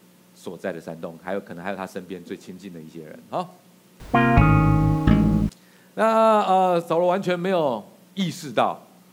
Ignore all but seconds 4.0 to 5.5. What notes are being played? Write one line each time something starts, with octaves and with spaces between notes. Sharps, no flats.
C3 A#3 F4
G#1 A2 D#3 C#4
A1 G#3